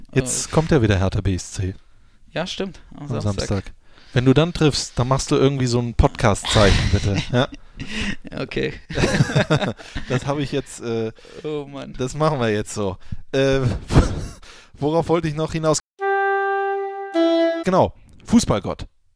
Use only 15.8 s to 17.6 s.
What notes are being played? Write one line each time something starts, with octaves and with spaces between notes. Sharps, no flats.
G4
E4